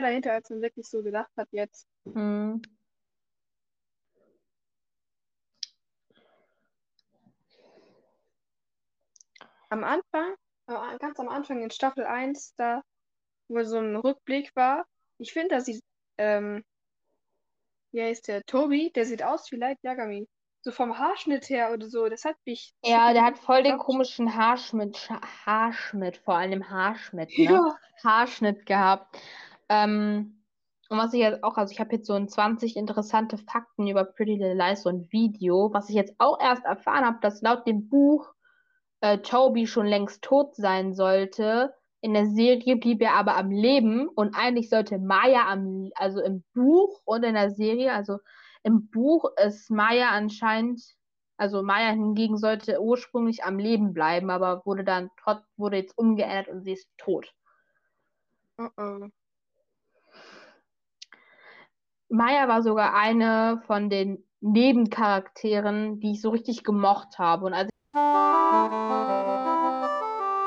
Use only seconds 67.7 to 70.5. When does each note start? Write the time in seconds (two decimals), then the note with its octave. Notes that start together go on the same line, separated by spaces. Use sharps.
67.95 D4
68.14 G4
68.32 E4
68.52 A3
68.70 A3
68.89 C4
69.07 G3
69.26 C4
69.45 E4
69.62 C4
69.82 D5
70.01 A4
70.19 G4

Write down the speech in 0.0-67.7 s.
dahinter, als man wirklich so gedacht hat jetzt. Hm. Am Anfang, äh, ganz am Anfang in Staffel 1, da, wo so ein Rückblick war, ich finde, dass sie, ähm, wie heißt der, Tobi, der sieht aus wie Light Yagami. So vom Haarschnitt her oder so, das hat mich. Ja, der hat voll den komischen Haarschnitt, Haarschnitt, vor allem Haarschnitt, ne? Ja. Haarschnitt gehabt. Ähm, und was ich jetzt auch, also ich habe jetzt so ein 20 interessante Fakten über Pretty Little Lies, so ein Video, was ich jetzt auch erst erfahren habe, dass laut dem Buch äh, Toby schon längst tot sein sollte. In der Serie blieb er aber am Leben und eigentlich sollte Maya am, also im Buch und in der Serie, also im Buch ist Maya anscheinend, also Maya hingegen sollte ursprünglich am Leben bleiben, aber wurde dann trotz, wurde jetzt umgeändert und sie ist tot. Oh oh. Maya war sogar eine von den Nebencharakteren, die ich so richtig gemocht habe. Und als